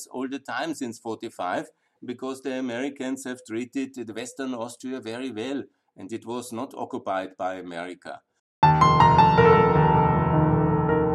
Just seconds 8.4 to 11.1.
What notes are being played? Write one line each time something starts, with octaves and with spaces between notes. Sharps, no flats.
D#2 A5
F1 C6
F1 A#5
F1 A5
F1 A#4
A4
F1 A#4
D#2
F1
F1
D#3
F1
F1
D#3 A#4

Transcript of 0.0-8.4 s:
all the time since 45, because the Americans have treated the Western Austria very well, and it was not occupied by America